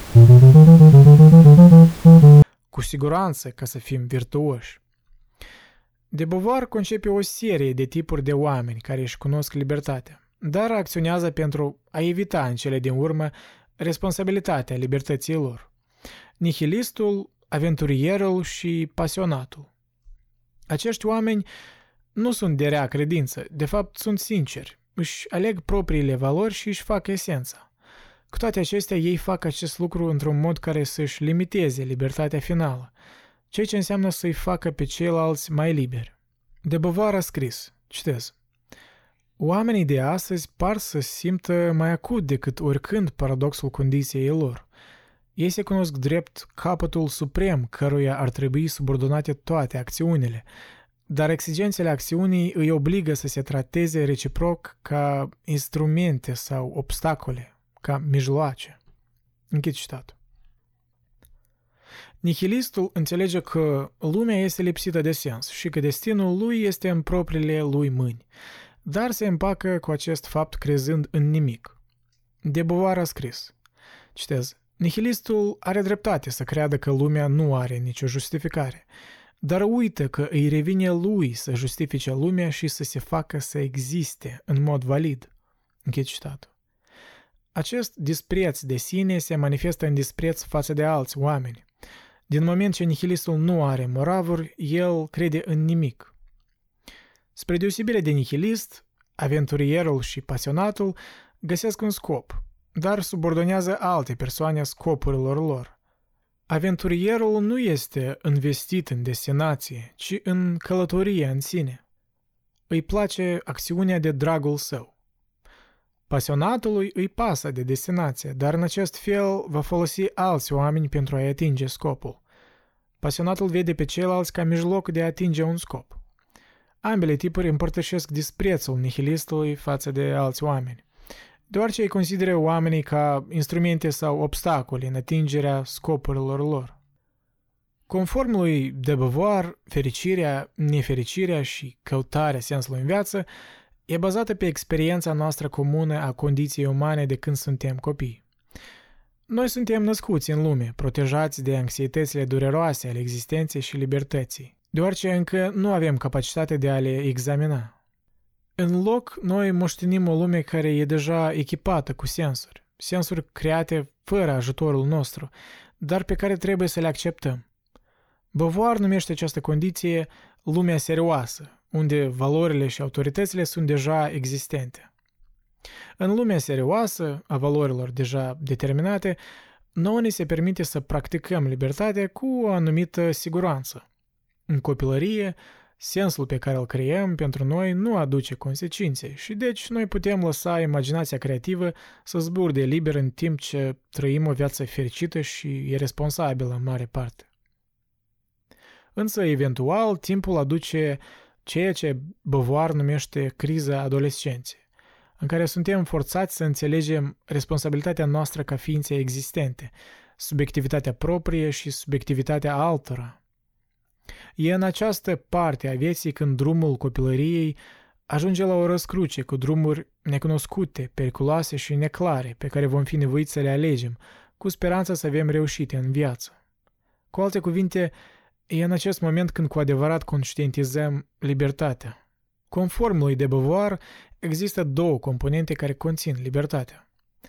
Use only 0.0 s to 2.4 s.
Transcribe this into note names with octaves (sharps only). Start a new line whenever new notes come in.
A#2
B2
C3
D#3
E3
D#3
C#3
D3
D#3
E3
D3
F3
E3
E3
D3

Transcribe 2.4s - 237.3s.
cu siguranță ca să fim virtuoși. De Beauvoir concepe o serie de tipuri de oameni care își cunosc libertatea, dar acționează pentru a evita în cele din urmă responsabilitatea libertății lor. Nihilistul, aventurierul și pasionatul. Acești oameni nu sunt de rea credință, de fapt sunt sinceri, își aleg propriile valori și își fac esența. Cu toate acestea, ei fac acest lucru într-un mod care să-și limiteze libertatea finală, ceea ce înseamnă să-i facă pe ceilalți mai liberi. De Beauvoir a scris, citez, Oamenii de astăzi par să simtă mai acut decât oricând paradoxul condiției lor. Ei se cunosc drept capătul suprem căruia ar trebui subordonate toate acțiunile, dar exigențele acțiunii îi obligă să se trateze reciproc ca instrumente sau obstacole, ca mijloace. Închid citatul. Nihilistul înțelege că lumea este lipsită de sens și că destinul lui este în propriile lui mâini, dar se împacă cu acest fapt crezând în nimic. De Beauvoir a scris, citez, Nihilistul are dreptate să creadă că lumea nu are nicio justificare, dar uită că îi revine lui să justifice lumea și să se facă să existe în mod valid. Închid citatul. Acest dispreț de sine se manifestă în dispreț față de alți oameni. Din moment ce nihilistul nu are moravuri, el crede în nimic. Spre deosebire de nihilist, aventurierul și pasionatul găsesc un scop, dar subordonează alte persoane scopurilor lor. Aventurierul nu este investit în destinație, ci în călătorie în sine. Îi place acțiunea de dragul său. Pasionatului îi pasă de destinație, dar în acest fel va folosi alți oameni pentru a-i atinge scopul. Pasionatul vede pe ceilalți ca mijloc de a atinge un scop. Ambele tipuri împărtășesc disprețul nihilistului față de alți oameni deoarece îi consideră oamenii ca instrumente sau obstacole în atingerea scopurilor lor. Conform lui de Beauvoir, fericirea, nefericirea și căutarea sensului în viață e bazată pe experiența noastră comună a condiției umane de când suntem copii. Noi suntem născuți în lume, protejați de anxietățile dureroase ale existenței și libertății, deoarece încă nu avem capacitate de a le examina. În loc, noi moștenim o lume care e deja echipată cu sensuri, sensuri create fără ajutorul nostru, dar pe care trebuie să le acceptăm. Beauvoir numește această condiție lumea serioasă, unde valorile și autoritățile sunt deja existente. În lumea serioasă, a valorilor deja determinate, nouă ne se permite să practicăm libertatea cu o anumită siguranță. În copilărie, sensul pe care îl creăm pentru noi nu aduce consecințe și deci noi putem lăsa imaginația creativă să zburde liber în timp ce trăim o viață fericită și irresponsabilă în mare parte. Însă, eventual, timpul aduce ceea ce Beauvoir numește criza adolescenței, în care suntem forțați să înțelegem responsabilitatea noastră ca ființe existente, subiectivitatea proprie și subiectivitatea altora. E în această parte a vieții când drumul copilăriei ajunge la o răscruce cu drumuri necunoscute, periculoase și neclare, pe care vom fi nevoiți să le alegem, cu speranța să avem reușite în viață. Cu alte cuvinte, E în acest moment când cu adevărat conștientizăm libertatea. Conform lui de Beauvoir, există două componente care conțin libertatea.